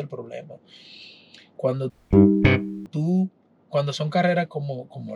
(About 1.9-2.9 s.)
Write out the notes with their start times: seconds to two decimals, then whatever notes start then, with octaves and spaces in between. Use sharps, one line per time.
2.13 G2 G3 D#4 G4
2.44 G2 C3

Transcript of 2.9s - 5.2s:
tú, cuando son carreras como, como